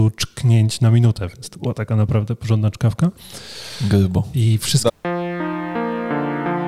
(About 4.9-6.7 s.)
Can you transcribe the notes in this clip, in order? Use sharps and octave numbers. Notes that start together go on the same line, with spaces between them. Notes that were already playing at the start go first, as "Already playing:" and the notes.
F3
D#4
A#3
D3
F3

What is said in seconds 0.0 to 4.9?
czknięć na minutę, więc to była taka naprawdę porządna czkawka. Grubo. I wszystko,